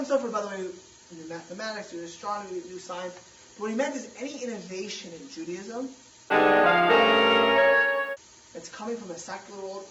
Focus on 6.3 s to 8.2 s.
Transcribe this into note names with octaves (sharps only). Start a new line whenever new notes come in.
D3 G3 G#3 B3 D4 D#4
F3 F5
G2 A3 C#4 A#4
C#5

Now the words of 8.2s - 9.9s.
that's coming from a secular world